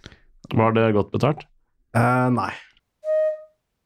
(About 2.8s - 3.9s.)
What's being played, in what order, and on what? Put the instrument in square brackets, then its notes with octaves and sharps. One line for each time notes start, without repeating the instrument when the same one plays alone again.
[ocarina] D#5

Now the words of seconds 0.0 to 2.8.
Var det godt betalt? Uh, nei.